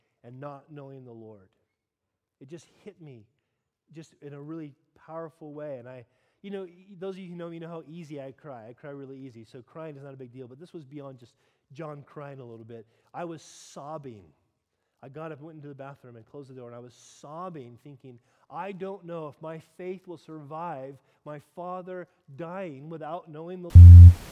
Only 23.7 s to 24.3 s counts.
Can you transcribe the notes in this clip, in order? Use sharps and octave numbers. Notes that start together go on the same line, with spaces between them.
F2